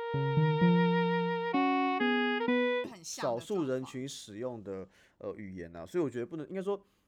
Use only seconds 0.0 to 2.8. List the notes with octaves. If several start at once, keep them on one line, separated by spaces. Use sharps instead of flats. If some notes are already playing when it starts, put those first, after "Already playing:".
Already playing: A#4
C#3
D#3
F3
C#4 F#4
B3 G#4
A#4
B3 B4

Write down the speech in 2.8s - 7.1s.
少数人群使用的呃语言啊，所以我觉得不能应该说。